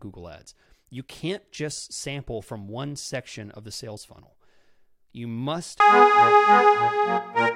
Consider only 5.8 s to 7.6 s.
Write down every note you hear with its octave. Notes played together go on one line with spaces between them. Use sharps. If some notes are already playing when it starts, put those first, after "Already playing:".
Already playing: G#4
G#3 B3
A#2
G#3 B3
A#2
F#3 A#3
A#2 A#4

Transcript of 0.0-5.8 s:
Google Ads. You can't just sample from one section of the sales funnel. You must